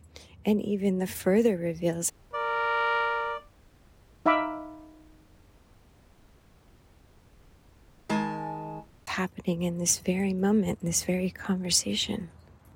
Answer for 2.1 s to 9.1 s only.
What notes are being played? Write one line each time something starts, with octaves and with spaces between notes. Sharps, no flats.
A#4 D5
D#4 E5 F5 B5 D6
D#3 G#3 G#5 A5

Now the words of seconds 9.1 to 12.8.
happening in this very moment, in this very conversation,